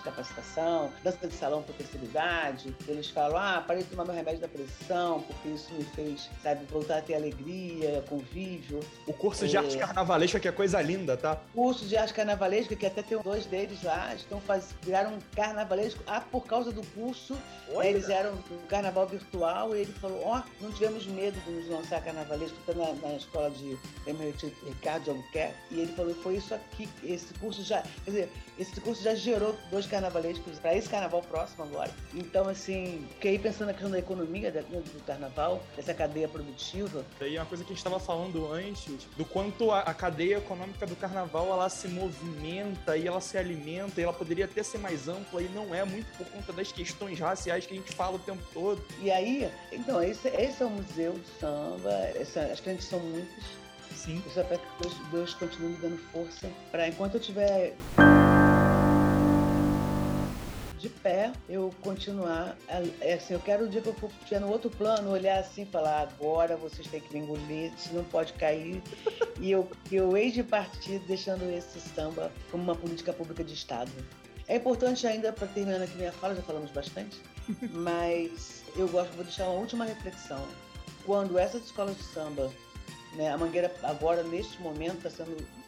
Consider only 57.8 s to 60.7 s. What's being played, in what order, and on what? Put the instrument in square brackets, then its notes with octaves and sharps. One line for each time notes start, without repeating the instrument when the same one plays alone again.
[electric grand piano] G1 D4 G6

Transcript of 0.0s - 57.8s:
capacitação, dança de salão para terceira idade, eles falam, ah, parei de tomar meu remédio da pressão, porque isso me fez, sabe, voltar a ter alegria, convívio. O curso é... de arte carnavalesca, que é coisa linda, tá? Curso de arte carnavalesca, que até tem dois deles lá, estão faz... viraram um carnavalesco, ah, por causa do curso, Olha. eles eram um carnaval virtual, e ele falou, ó, oh, não tivemos medo de nos lançar carnavalesco, tá na, na escola de Ricardo de Albuquerque, e ele falou, foi isso aqui, esse curso já, quer dizer, esse curso já gerou dois carnavalescos para esse carnaval próximo agora. Então, assim, fiquei pensando na questão da economia do carnaval, dessa cadeia produtiva. E uma coisa que a gente estava falando antes, do quanto a, a, cadeia econômica do carnaval ela se movimenta e ela se alimenta, e ela poderia até ser mais ampla e não é muito por conta das questões raciais que a gente fala o tempo todo. E aí, então, esse, esse é o Museu do Samba, essa, as clientes são muitas Sim. Eu só peço que Deus, continue me dando força para enquanto eu estiver